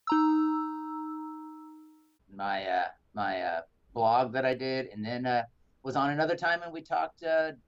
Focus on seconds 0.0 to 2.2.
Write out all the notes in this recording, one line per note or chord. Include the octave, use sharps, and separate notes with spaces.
D#4 A#5 E6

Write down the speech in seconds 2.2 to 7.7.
my uh, my uh, blog that I did, and then uh, was on another time and we talked uh,